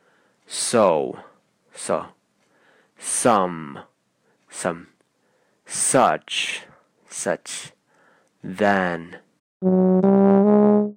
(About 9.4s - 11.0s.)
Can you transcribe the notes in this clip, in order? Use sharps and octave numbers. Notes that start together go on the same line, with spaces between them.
F#3
G3
G#3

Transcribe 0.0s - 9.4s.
so, so, some, some, such, such, then,